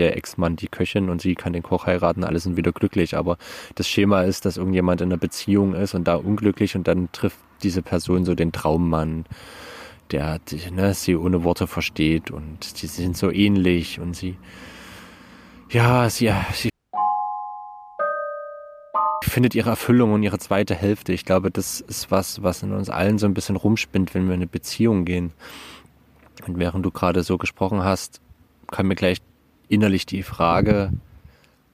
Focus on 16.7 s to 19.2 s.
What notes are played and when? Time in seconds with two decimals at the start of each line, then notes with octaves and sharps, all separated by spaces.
16.93 F#5 G#5 C6
17.99 D5 D#5 D#6 G6
18.94 D#5 A5 C6 D6 D#6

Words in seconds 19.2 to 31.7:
findet ihre Erfüllung und ihre zweite Hälfte. Ich glaube, das ist was, was in uns allen so ein bisschen rumspinnt, wenn wir in eine Beziehung gehen. Und während du gerade so gesprochen hast, kam mir gleich innerlich die Frage,